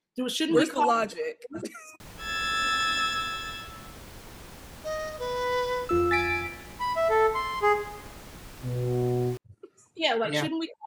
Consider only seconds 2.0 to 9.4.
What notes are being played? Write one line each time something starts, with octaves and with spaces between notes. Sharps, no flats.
E6 G#6 A6
D#5
B4
F2 F4 E6
G#5 A6 B6 D7
B5
E5
A4
C6
G#4
B2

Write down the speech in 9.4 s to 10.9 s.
yeah, like Yeah. shouldn't we